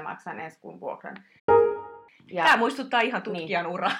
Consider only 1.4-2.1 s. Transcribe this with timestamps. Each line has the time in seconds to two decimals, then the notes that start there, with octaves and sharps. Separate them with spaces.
1.48 G#4 A#4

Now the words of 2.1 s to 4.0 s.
Ja, tämä muistuttaa ihan tutkijan niin, ura.